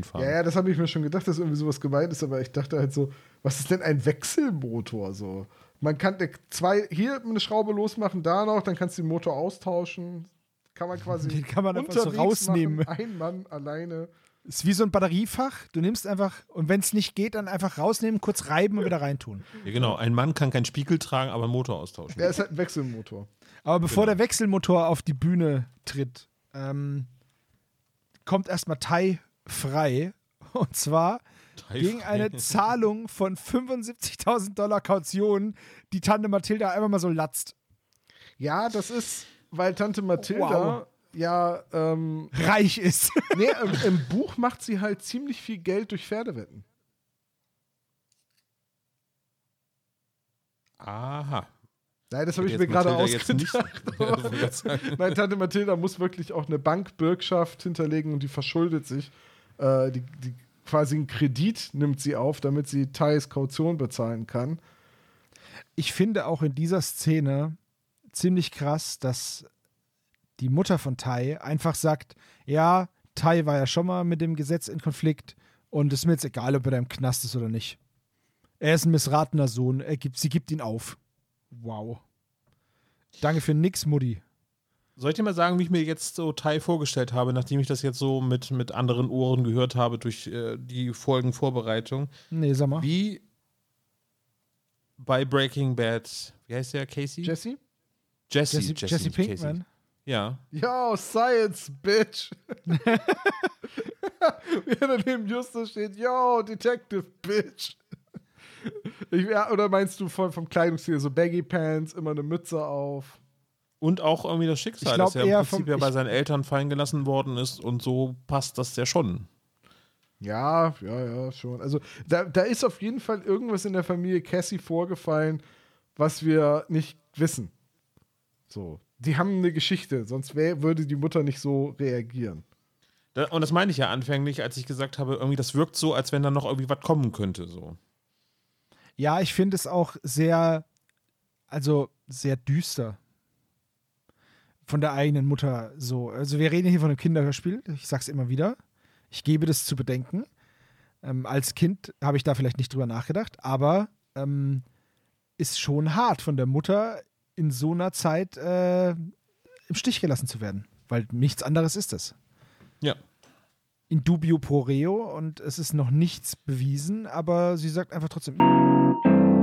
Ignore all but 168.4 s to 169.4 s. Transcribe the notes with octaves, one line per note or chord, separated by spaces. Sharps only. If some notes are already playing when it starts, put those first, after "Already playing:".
Already playing: C#3 F#3 B3 E4 A#5
G2 E3 A3 C4